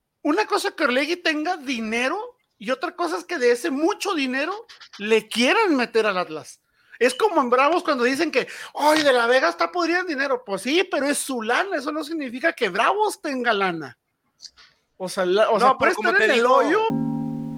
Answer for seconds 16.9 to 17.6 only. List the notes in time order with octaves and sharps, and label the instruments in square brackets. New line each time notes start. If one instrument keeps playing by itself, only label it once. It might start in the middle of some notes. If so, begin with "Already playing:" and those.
Already playing: [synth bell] D#3 A#3 C#4